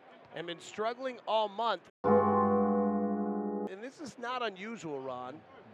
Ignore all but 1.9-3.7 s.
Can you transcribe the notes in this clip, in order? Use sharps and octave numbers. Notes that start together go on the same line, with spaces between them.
G2 G#3 F4 F#4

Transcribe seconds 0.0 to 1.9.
and been struggling all month.